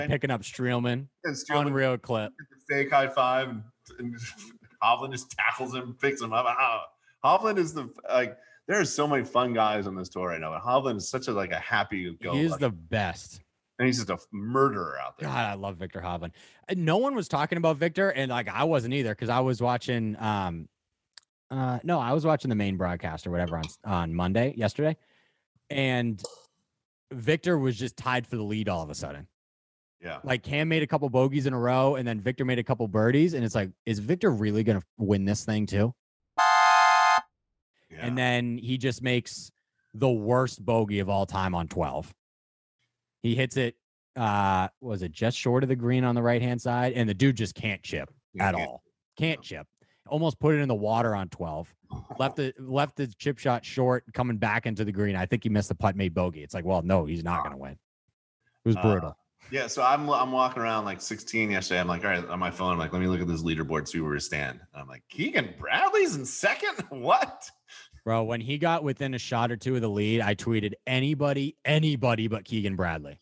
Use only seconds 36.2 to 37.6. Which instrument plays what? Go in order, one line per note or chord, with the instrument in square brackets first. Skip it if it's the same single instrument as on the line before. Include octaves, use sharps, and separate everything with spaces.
[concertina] F5 F#5 G#5 A5 C6 D#6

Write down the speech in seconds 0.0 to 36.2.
Yeah, picking up Streelman. and Unreal clip. fake high five, and, and Hovland just tackles him, picks him up. Ah, Hovland is the like. There are so many fun guys on this tour right now, but Hovland is such a like a happy go. He's the best. and he's just a murderer out there. God, I love Viktor Hovland. And no one was talking about Viktor, and like I wasn't either because I was watching. Um, uh, no, I was watching the main broadcast or whatever on on Monday yesterday, and Viktor was just tied for the lead all of a sudden. Yeah, Like Cam made a couple bogeys in a row, and then Viktor made a couple birdies, and it's like, is Viktor really gonna win this thing too?